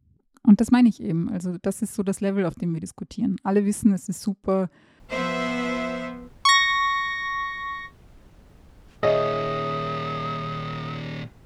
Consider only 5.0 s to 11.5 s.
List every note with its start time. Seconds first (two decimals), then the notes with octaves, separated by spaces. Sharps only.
5.10 F3 B3 C5 E5
6.45 C#6 A#6
9.03 A#2 D#3 G#4 C#5 D#5 E5 D#6